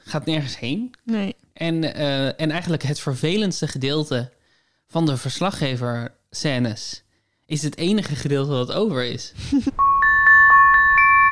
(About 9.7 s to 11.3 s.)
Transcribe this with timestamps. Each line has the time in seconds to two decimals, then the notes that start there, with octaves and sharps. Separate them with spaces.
9.79 C#6
10.02 A6
10.27 A6
10.50 C#6
10.74 A6
10.98 D7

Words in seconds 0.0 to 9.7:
Gaat nergens heen. Nee. En, eh, en eigenlijk het vervelendste gedeelte van de verslaggever scènes is het enige gedeelte dat over is.